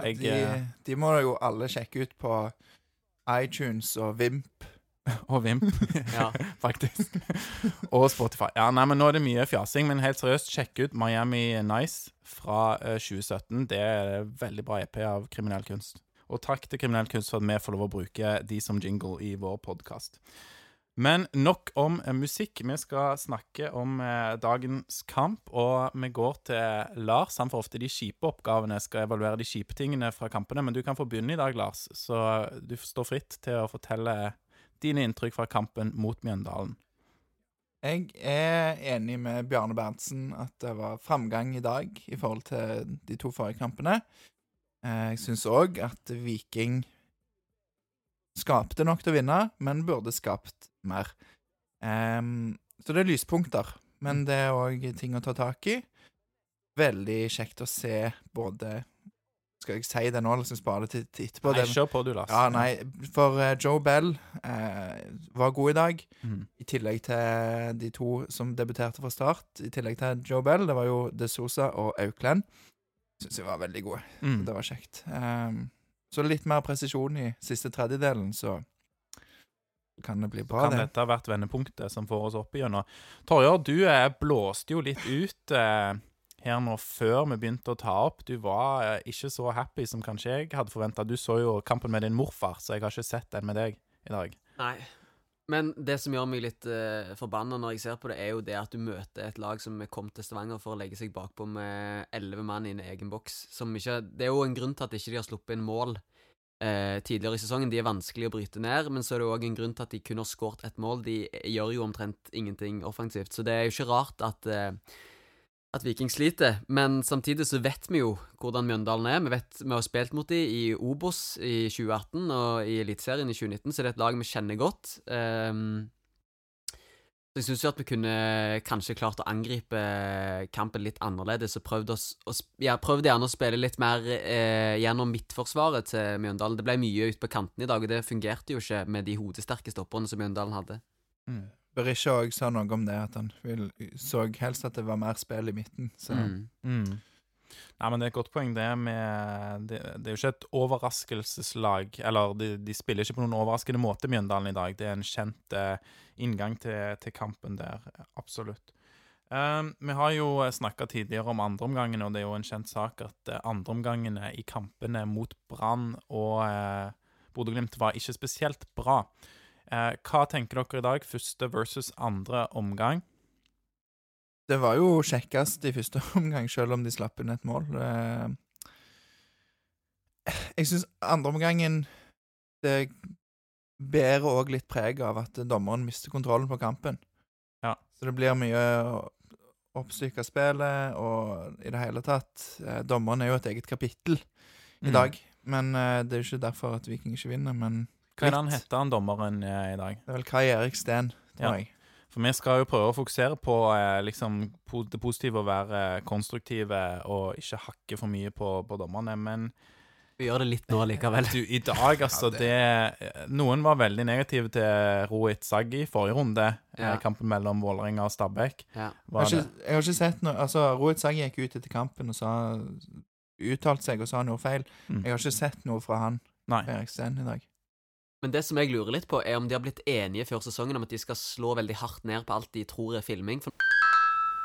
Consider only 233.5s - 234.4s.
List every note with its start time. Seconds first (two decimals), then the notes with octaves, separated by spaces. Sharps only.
233.60 G6
233.71 G#6
233.82 E6
233.93 E6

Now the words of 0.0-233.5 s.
Jeg, De, eh, de må jo alle sjekke ut på iTunes og Vimp. og Vimp. Ja. faktisk. og Spotify. Ja, nei, men Nå er det mye fjasing, men helt seriøst, sjekk ut Miami Nice fra eh, 2017. Det er veldig bra EP av kriminell kunst. Og takk til kriminell kunst for at vi får lov å bruke de som jingle i vår podkast. Men nok om eh, musikk. Vi skal snakke om eh, dagens kamp, og vi går til Lars. Han får ofte de kjipe oppgavene, skal evaluere de kjipe tingene fra kampene. Men du kan få begynne i dag, Lars, så du står fritt til å fortelle dine inntrykk fra kampen mot Mjøndalen. Jeg er enig med Bjarne Berntsen at det var framgang i dag i forhold til de to forrige kampene. Eh, Jeg syns òg at Viking skapte nok til å vinne, men burde skapt mer. Um, så det er lyspunkter, men det er òg ting å ta tak i. Veldig kjekt å se både Skal jeg si det nå, eller skal jeg spare det til, til etterpå? Nei, kjør på du, Lars. ja, nei, for eh, Joe Bell uh, var god i dag. mm. I tillegg til de to som debuterte fra start. I tillegg til Joe Bell, det var jo De Sosa og Auklend. Syns jeg var veldig gode. Mm. Det var kjekt. Um, så litt mer presisjon i siste tredjedelen, så kan det bli bra, Kan det. dette ha vært vendepunktet som får oss opp igjen? Og Torjer, du eh, blåste jo litt ut eh, her nå før vi begynte å ta opp. Du var eh, ikke så happy som kanskje jeg hadde forventa. Du så jo kampen med din morfar, så jeg har ikke sett den med deg i dag. Nei. Men det som gjør meg litt uh, forbanna når jeg ser på det, er jo det at du møter et lag som er kommet til Stavanger for å legge seg bakpå med elleve mann i en egen boks. Som ikke Det er jo en grunn til at ikke de har sluppet inn mål uh, tidligere i sesongen. De er vanskelig å bryte ned, men så er det òg en grunn til at de kun har skåret ett mål. De gjør jo omtrent ingenting offensivt, så det er jo ikke rart at eh, at Viking sliter, men samtidig så vet vi jo hvordan Mjøndalen er. Vi vet vi har spilt mot dem i Obos i 2018 og i Eliteserien i 2019, så det er et lag vi kjenner godt. Um, så jeg syns jo at vi kunne kanskje klart å angripe kampen litt annerledes og prøvd, oss, å, ja, prøvd gjerne å spille litt mer eh, gjennom midtforsvaret til Mjøndalen. Det ble mye ute på kanten i dag, og det fungerte jo ikke med de hodesterke stopperne som Mjøndalen hadde. Berisha òg sa noe om det, at han vil, så helst at det var mer spill i midten. Så Mm. Mm. Nei, men Det er et godt poeng. Det, med, det, det er jo ikke et overraskelseslag. Eller de, de spiller ikke på noen overraskende måte, Mjøndalen, i dag. Det er en kjent eh, inngang til, til kampen der. Absolutt. Um, vi har jo snakka tidligere om andreomgangene, og det er jo en kjent sak at uh, andreomgangene i kampene mot Brann og uh, Bodø-Glimt var ikke spesielt bra. Eh, hva tenker dere i dag? Første versus andre omgang? det var jo kjekkest i første omgang, selv om de slapp inn et mål. Eh, Jeg syns andreomgangen Det bærer òg litt preg av at dommeren mister kontrollen på kampen. Ja. Så det blir mye oppstykke av spillet, og i det hele tatt eh, Dommeren er jo et eget kapittel i Mm. dag. Men eh, det er jo ikke derfor at Viking ikke vinner, men Hva er det han heter, han dommeren eh, i dag? Det er vel Kai Erik Steen, tror Ja. jeg. For vi skal jo prøve å fokusere på eh, liksom, po det positive å være eh, konstruktive og ikke hakke for mye på, på dommerne. Men Vi gjør det litt nå likevel. du, i dag, altså Ja, det, Noen var veldig negative til Rohit Saggi i forrige runde. eh, Ja. Kampen mellom Vålerenga og Stabæk. Ja. Jeg har, ikke, jeg har ikke sett noe Altså, Rohit Saggi gikk ut etter kampen og sa uttalte seg og sa noe feil. Mm. Jeg har ikke sett noe fra han Nei. på Eriksten i dag. Men det som jeg lurer litt på, er om de har blitt enige før sesongen om at de skal slå veldig hardt ned på alt de tror er filming, for